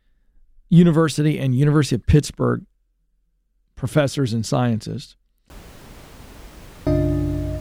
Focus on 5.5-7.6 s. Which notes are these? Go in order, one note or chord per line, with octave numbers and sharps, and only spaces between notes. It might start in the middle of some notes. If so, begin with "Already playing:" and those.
A#1 F#2 C#3 D4 F4 D#5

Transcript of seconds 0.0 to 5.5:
University and University of Pittsburgh professors and scientists,